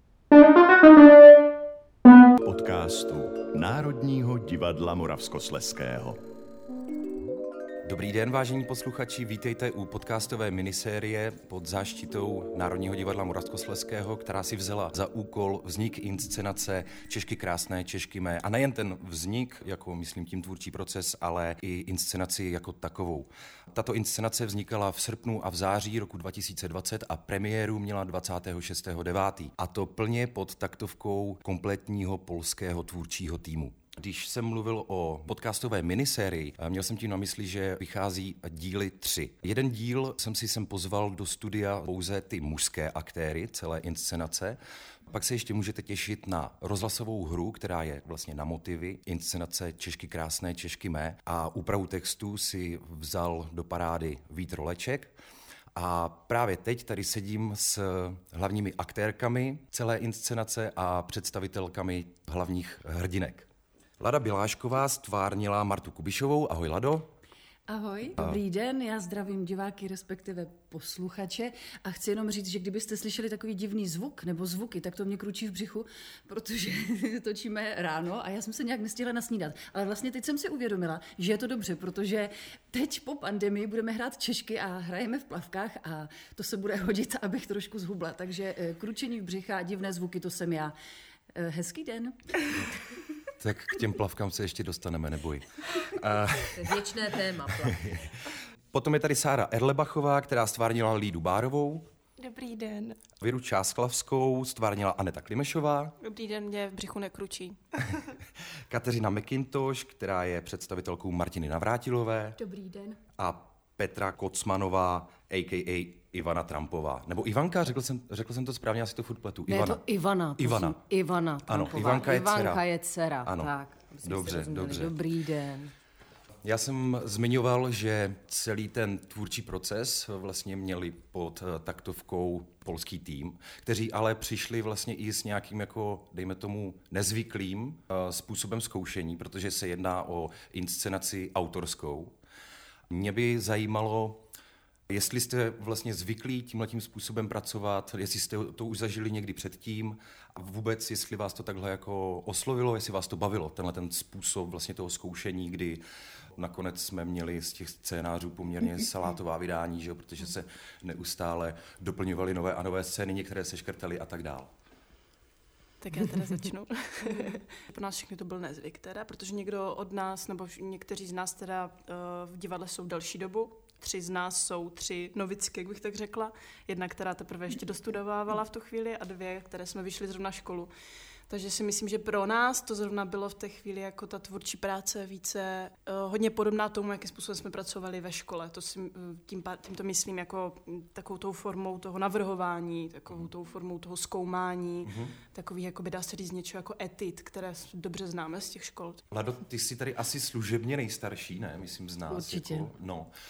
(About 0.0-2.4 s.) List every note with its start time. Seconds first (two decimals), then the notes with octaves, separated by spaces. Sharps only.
0.32 D4
0.42 D#4
0.56 F4
0.69 F#4
0.83 D#4
0.97 D4
2.05 B3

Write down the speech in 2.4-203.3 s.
podcastu Národního divadla Moravskosleského. Dobrý den, vážení posluchači, vítejte u podcastové minisérie pod záštitou Národního divadla Moravskosleského, která si vzala za úkol vznik inscenace Češky krásné, Češky mé. A nejen ten vznik, jako myslím tím tvůrčí proces, ale i inscenaci jako takovou. Tato inscenace vznikala v srpnu a v září roku 2020 a premiéru měla 26.9. A to plně pod taktovkou kompletního polského tvůrčího týmu. Když jsem mluvil o podcastové minisérii, měl jsem tím na mysli, že vychází díly tři. Jeden díl jsem si sem pozval do studia pouze ty mužské aktéry celé inscenace. Pak se ještě můžete těšit na rozhlasovou hru, která je vlastně na motivy, inscenace Češky krásné, Češky mé a úpravu textu si vzal do parády Vít Roleček. A právě teď tady sedím s hlavními aktérkami celé inscenace a představitelkami hlavních hrdinek. Lada Bilášková stvárnila Martu Kubišovou. Ahoj, Lado. Ahoj, dobrý den, já zdravím diváky, respektive posluchače a chci jenom říct, že kdybyste slyšeli takový divný zvuk nebo zvuky, tak to mě kručí v břichu, protože točíme ráno a já jsem se nějak nestihla nasnídat. Ale vlastně teď jsem si uvědomila, že je to dobře, protože teď po pandemii budeme hrát češky a hrajeme v plavkách a to se bude hodit, abych trošku zhubla. Takže eh, kručení v břicha a divné zvuky, to jsem já. Eh, hezký den. Tak k těm plavkám se ještě dostaneme, neboj. Věčné téma. Potom je tady Sára Erlebachová, která stvárnila Lídu Bárovou. Dobrý den. Věru Čásklavskou stvárnila Aneta Klimešová. Dobrý den, mě v břichu nekručí. Kateřina McIntosh, která je představitelkou Martiny Navrátilové. Dobrý den. A Petra Kocmanová, a.k.a. Ivana Trumpová. Nebo Ivanka, řekl jsem, řekl jsem to správně, asi to furt pletu. Ne, Ivana. to Ivana. To Ivana. Ivana Ano, Trumpová. Ivanka je Ivanka dcera. je dcera. Ano. Tak, Dobře, dobře. Dobrý den. Já jsem zmiňoval, že celý ten tvůrčí proces vlastně měli pod eh, taktovkou polský tým, kteří ale přišli vlastně i s nějakým jako, dejme tomu, nezvyklým eh, způsobem zkoušení, protože se jedná o inscenaci autorskou. Mě by zajímalo, Jestli jste vlastně zvyklí tímhletím způsobem pracovat, jestli jste to už zažili někdy předtím a vůbec, jestli vás to takhle jako oslovilo, jestli vás to bavilo, tenhle ten způsob vlastně toho zkoušení, kdy nakonec jsme měli z těch scénářů poměrně salátová vydání, že jo, protože se neustále doplňovaly nové a nové scény, některé se škrtaly a tak dál. Tak já teda začnu. Pro nás všechny to byl nezvyk teda, protože někdo od nás, nebo někteří z nás teda uh, v divadle jsou další dobu. Tři z nás jsou tři novicky, jak bych tak řekla. Jedna, která teprve ještě dostudovávala v tu chvíli a dvě, které jsme vyšli zrovna školu. Takže si myslím, že pro nás to zrovna bylo v té chvíli jako ta tvůrčí práce více uh, hodně podobná tomu, jakým způsobem jsme pracovali ve škole. To si, uh, tím, tím to myslím jako mm, takovou tou formou toho navrhování, takovou tou formou toho zkoumání, mm-hmm. takový, jako by dá se říct něco jako etit, které dobře známe z těch škol. Lado, ty jsi tady asi služebně nejstarší, ne? Myslím z nás. Určitě. Jako, no.